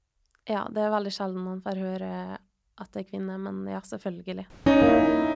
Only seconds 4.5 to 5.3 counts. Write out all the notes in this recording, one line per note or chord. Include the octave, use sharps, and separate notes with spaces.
C#4 D#4
A#3 E4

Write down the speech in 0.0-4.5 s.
Ja, det er veldig sjelden man får høre at det er kvinne, men ja, selvfølgelig.